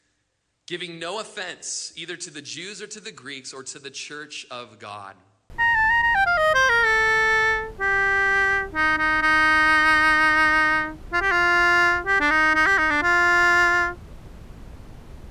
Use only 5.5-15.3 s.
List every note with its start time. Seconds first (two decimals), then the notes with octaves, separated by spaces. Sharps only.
5.59 A#5
5.75 A5
5.90 A#5
6.03 A#5
6.15 G5
6.26 F5
6.37 D#5
6.54 C5
6.69 A#4
6.85 A4
7.80 G4
8.74 D#4
8.98 D#4
9.22 D#4
11.13 F4
11.21 G4
11.32 F4
12.06 G4
12.20 D4
12.30 D#4
12.55 D#4
12.66 G4
12.78 D#4
12.90 D4
13.03 F4